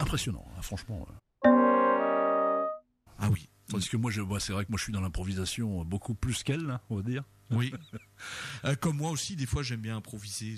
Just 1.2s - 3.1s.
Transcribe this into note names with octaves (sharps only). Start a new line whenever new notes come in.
G3 B3 C#4 A#4 C5 D5
D#5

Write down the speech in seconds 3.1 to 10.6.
Ah oui. Tandis que moi, je, c'est vrai que moi, je suis dans l'improvisation beaucoup plus qu'elle, hein, on va dire. Oui. Euh, comme moi aussi, des fois, j'aime bien improviser.